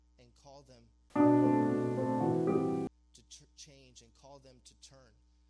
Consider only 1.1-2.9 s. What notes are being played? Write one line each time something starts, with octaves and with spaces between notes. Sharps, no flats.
B2 D4
A3 C4
B2
A3 C4
E3 F#4
G3 C4 G4